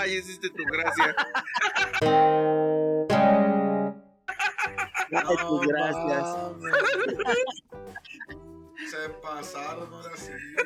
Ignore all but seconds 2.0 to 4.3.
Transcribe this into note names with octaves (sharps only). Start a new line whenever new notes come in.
D#3 C4
C#3 G3 G#3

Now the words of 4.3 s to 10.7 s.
Ay, pues, gracias. mames. Se pasaron ahora sí,